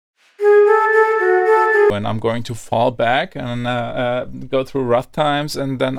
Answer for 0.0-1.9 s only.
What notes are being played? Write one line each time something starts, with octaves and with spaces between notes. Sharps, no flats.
G#4
A4
A4
F#4
A4
G#4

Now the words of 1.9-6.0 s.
And I'm going to fall back and uh, uh, go through rough times, and then